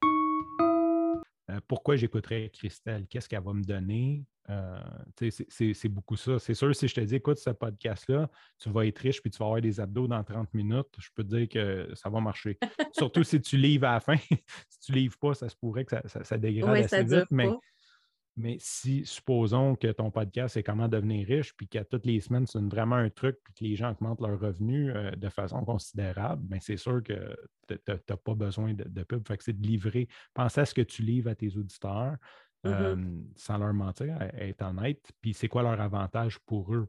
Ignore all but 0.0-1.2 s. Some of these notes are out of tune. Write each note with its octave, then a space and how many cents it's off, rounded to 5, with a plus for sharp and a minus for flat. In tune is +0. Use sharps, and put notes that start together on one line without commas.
D#4 +0 C#6 +0
E4 +0 E5 +40 D#6 +0